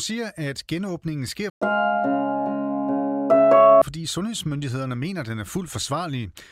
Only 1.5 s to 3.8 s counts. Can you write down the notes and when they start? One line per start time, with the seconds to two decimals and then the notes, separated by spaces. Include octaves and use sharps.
1.61 G#3 F5
2.04 C#3
2.46 G#3
2.88 C#3
3.30 C#3 E5
3.51 C#5